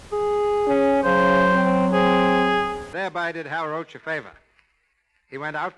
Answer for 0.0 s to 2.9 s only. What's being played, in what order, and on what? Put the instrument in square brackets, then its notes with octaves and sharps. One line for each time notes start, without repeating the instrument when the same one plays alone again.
[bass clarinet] G#4
[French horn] C#4
[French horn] C#3 [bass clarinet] F#3 [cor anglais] C5
[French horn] C4
[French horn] C4 [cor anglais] G#4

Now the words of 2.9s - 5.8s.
thereby did Hal Roach a favor. He went out